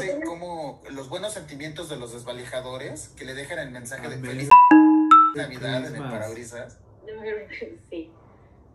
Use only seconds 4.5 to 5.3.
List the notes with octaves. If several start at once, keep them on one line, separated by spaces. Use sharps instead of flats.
B5
D#4
E6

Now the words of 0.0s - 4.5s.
aparte, como los buenos sentimientos de los desvalijadores que le dejan el mensaje de Feliz